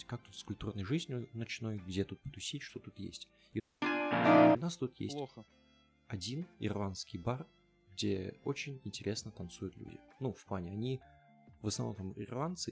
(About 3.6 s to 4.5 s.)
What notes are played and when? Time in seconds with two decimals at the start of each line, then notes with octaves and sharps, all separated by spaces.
3.82 D4 F4 G#5
4.12 A#2 C#3 F3
4.25 D4 D#4 E5 F5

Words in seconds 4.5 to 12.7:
у нас тут есть Плохо. один ирландский бар, где очень интересно танцуют люди. Ну, в плане, они в основном там ирландцы,